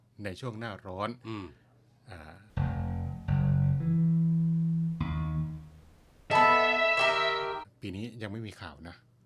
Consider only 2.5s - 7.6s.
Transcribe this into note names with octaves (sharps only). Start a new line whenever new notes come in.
F1
F#1
E3
D#2
B3 A4 D#5 E5 A5 B5
D#3 G4 A#4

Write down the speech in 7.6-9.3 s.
ปีนี้ยังไม่มีข่าวนะ